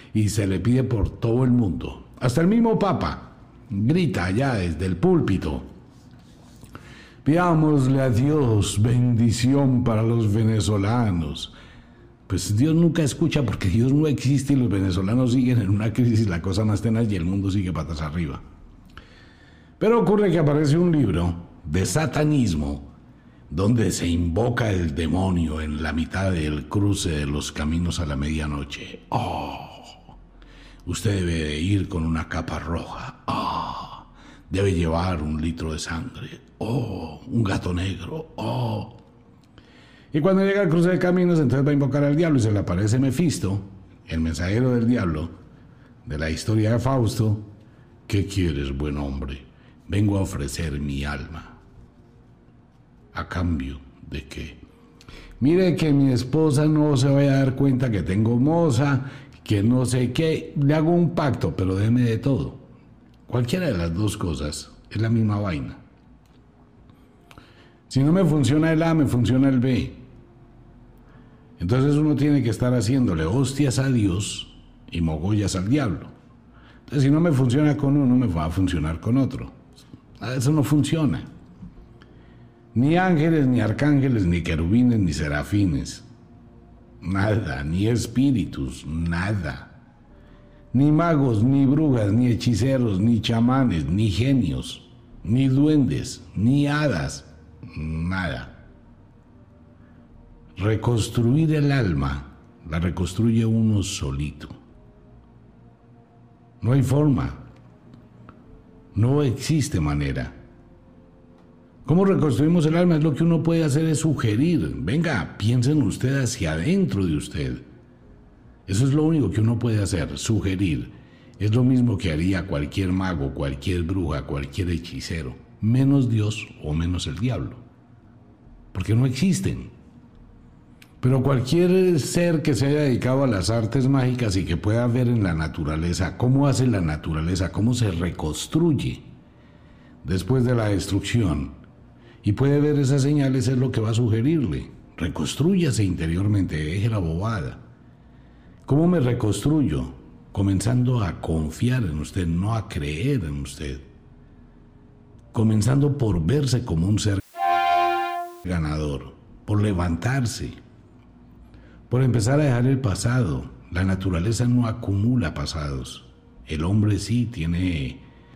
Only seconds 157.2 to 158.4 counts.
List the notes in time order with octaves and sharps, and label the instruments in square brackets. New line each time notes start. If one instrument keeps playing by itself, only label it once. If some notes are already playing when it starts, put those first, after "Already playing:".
[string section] F4 [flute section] G5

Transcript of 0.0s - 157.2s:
y se le pide por todo el mundo. Hasta el mismo Papa grita allá desde el púlpito, Pidámosle a Dios bendición para los venezolanos. Pues Dios nunca escucha porque Dios no existe y los venezolanos siguen en una crisis, la cosa más tenaz y el mundo sigue patas arriba. Pero ocurre que aparece un libro de satanismo donde se invoca el demonio en la mitad del cruce de los caminos a la medianoche. Oh, usted debe de ir con una capa roja. Oh, debe llevar un litro de sangre. Oh, un gato negro. Oh. Y cuando llega al cruce de caminos, entonces va a invocar al diablo y se le aparece Mefisto, el mensajero del diablo, de la historia de Fausto. ¿Qué quieres, buen hombre? Vengo a ofrecer mi alma. ¿A cambio de qué? Mire que mi esposa no se vaya a dar cuenta que tengo moza, que no sé qué. Le hago un pacto, pero déme de todo. Cualquiera de las dos cosas es la misma vaina. Si no me funciona el A, me funciona el B. Entonces uno tiene que estar haciéndole hostias a Dios y mogollas al diablo. Entonces si no me funciona con uno, me va a funcionar con otro. Eso no funciona. Ni ángeles, ni arcángeles, ni querubines, ni serafines. Nada, ni espíritus, nada ni magos, ni brujas, ni hechiceros, ni chamanes, ni genios, ni duendes, ni hadas, nada. Reconstruir el alma la reconstruye uno solito. No hay forma. No existe manera. ¿Cómo reconstruimos el alma? Es lo que uno puede hacer es sugerir. Venga, piensen usted hacia adentro de usted. Eso es lo único que uno puede hacer, sugerir. Es lo mismo que haría cualquier mago, cualquier bruja, cualquier hechicero, menos Dios o menos el diablo. Porque no existen. Pero cualquier ser que se haya dedicado a las artes mágicas y que pueda ver en la naturaleza cómo hace la naturaleza, cómo se reconstruye después de la destrucción, y puede ver esas señales, es lo que va a sugerirle. Reconstrúyase interiormente, deje la bobada. ¿Cómo me reconstruyo? Comenzando a confiar en usted, no a creer en usted. Comenzando por verse como un ser